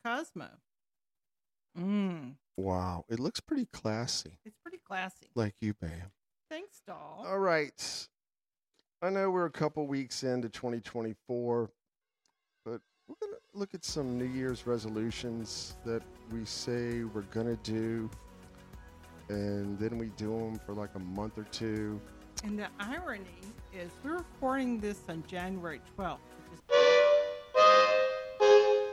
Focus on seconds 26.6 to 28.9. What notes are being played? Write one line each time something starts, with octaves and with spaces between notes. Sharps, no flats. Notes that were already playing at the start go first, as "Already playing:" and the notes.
B4 D5
C5 D#5
G#4 C5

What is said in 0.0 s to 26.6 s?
Cosmo. Mmm, Wow, it looks pretty classy, it's pretty classy. like you, Bam. Thanks, doll. All right. I know we're a couple weeks into 2024, but we're going to look at some New Year's resolutions that we say we're going to do. And then we do them for like a month or two. And the irony is, we're recording this on January 12th, which